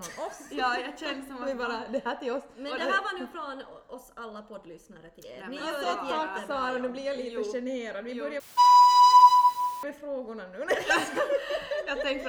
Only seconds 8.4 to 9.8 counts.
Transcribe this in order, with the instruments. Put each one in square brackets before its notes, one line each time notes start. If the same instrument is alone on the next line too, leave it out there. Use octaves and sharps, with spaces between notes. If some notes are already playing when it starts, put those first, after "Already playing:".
[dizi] B5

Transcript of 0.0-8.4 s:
någon oss. Ja, jag kände som Och vi att... bara, det här till oss. Men det det- här var nu från oss alla poddlyssnare till er. Ni Alltså tack Sara, nu blir jag lite Jo. generad. Vi Jo. börjar